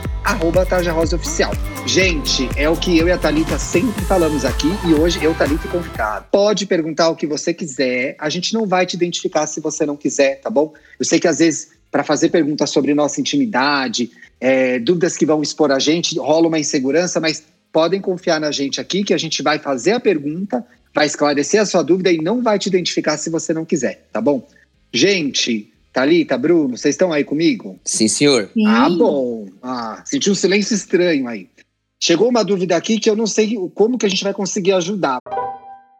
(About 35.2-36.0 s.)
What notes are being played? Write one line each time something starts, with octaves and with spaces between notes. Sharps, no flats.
D#5
G5
B4
G5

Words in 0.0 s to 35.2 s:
arroba. Gente, é o que eu e a Thalita sempre falamos aqui e hoje eu, Thalita e convidado. Pode perguntar o que você quiser, a gente não vai te identificar se você não quiser, tá bom? Eu sei que às vezes, para fazer perguntas sobre nossa intimidade, é, dúvidas que vão expor a gente, rola uma insegurança, mas podem confiar na gente aqui que a gente vai fazer a pergunta, vai esclarecer a sua dúvida e não vai te identificar se você não quiser, tá bom? Gente, Thalita, Bruno, vocês estão aí comigo? Sim, senhor. Sim. Ah, bom. Ah, senti um silêncio estranho aí. Chegou uma dúvida aqui que eu não sei como que a gente vai conseguir ajudar,